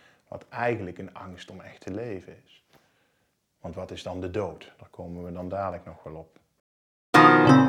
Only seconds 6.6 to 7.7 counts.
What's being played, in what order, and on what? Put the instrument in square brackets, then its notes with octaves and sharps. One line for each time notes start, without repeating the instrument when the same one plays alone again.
[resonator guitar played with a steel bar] B2 D#3 F3
[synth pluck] A#2 C#3 C4